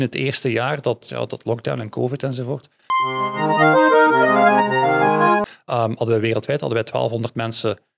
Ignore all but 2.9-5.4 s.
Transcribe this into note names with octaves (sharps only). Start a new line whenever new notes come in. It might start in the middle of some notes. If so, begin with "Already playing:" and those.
Already playing: C6
C3
G#3
D#3 A#5
A#5
D#3 D#5
F5
D#4 C5
D#4 A#4
C3 A#4
D#5
G#3
F5
C3 G#5
A#5
C3
A#5
D#3 F5
G#3 G#5
F4 G#5